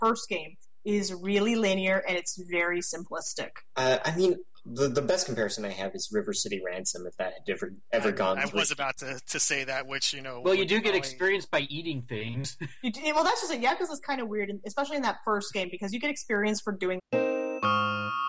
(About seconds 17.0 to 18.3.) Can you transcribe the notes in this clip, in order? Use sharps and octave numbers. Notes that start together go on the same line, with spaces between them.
C4 D#4 A#4 E7
G#2 C#6 D#6 F6